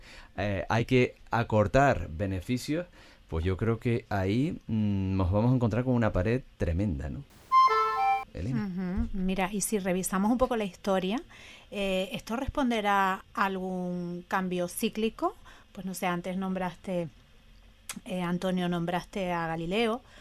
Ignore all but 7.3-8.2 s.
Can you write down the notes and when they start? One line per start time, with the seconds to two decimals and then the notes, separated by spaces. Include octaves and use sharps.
7.51 C6
7.69 A4
7.96 G5